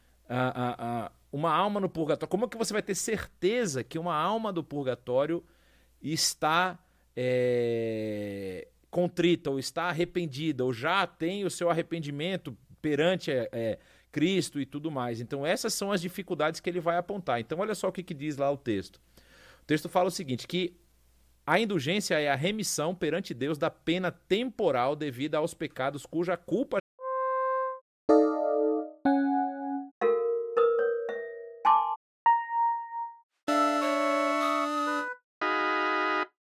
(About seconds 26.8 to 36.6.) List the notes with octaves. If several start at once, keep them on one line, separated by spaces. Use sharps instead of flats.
C5
D#4 A4 D5 D#5 F5
C#4 F#5 G#5
F#4 A4 A#4 F5
A#4 B4 D#6
C#5
E5
G#5 A5 C6 D6
A#5
D4 A4 E5 F5
C#5 E5 C#6
D#6
B4
D#4 F#4 G#4 D#5 F5 B5